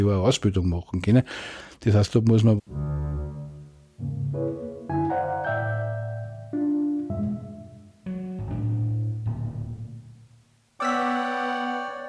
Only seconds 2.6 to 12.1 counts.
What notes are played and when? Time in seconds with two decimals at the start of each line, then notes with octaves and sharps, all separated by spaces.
2.71 D2
3.98 E2 G#2 C#3 A#3
4.33 A#3 E4 G#4 B4 C#5
4.49 A#3
4.89 F#2 D3 E4 G#5
5.10 C5 D5 F5 F#5 A#5
5.45 A2 D5 E5 G5 G6
6.53 D4 F4
7.10 E2 G2 B2 G#3 E5
8.06 F#3
8.38 G#1
8.51 A2 D4
9.26 D1 A#2
10.80 B3 C#5 D5 F#5 G5 D6 E6 B6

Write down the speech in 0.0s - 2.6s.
Jahre Ausbildung machen können. Das heißt, da muss man